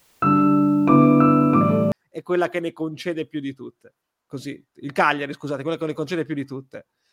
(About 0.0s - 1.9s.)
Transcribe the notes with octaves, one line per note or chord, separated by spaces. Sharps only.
D3 G3 D4 E6
D3 B3 E4 D6
E6
A2 E3 G3 E4 D6
D5
A4